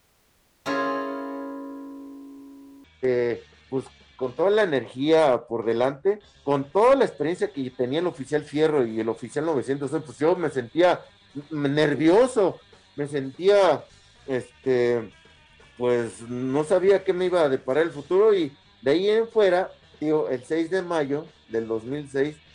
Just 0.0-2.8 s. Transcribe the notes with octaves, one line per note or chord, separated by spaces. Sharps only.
C#4 E4 F4 G#4 A#4 C#5